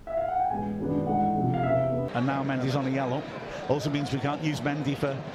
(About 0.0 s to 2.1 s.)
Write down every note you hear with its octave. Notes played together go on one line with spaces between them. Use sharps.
E5
F5
F#5
G5
A2 E3 G#3 B3 G#5
F#2 D#3 G#3 B3 D4
G#2 E3 A3 D4 F#5
C3 F3 A3
F5
E2 C3 E3 E5
B3